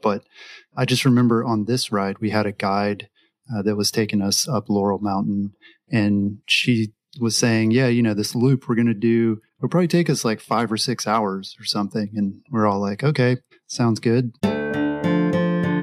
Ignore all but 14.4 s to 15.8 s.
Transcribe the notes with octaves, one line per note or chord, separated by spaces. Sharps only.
D2 A3
D3
F3
F3
D3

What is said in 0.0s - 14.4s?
But I just remember on this ride, we had a guide uh, that was taking us up Laurel Mountain and she was saying, yeah, you know, this loop we're going to do will probably take us like five or six hours or something. And we're all like, okay, sounds good.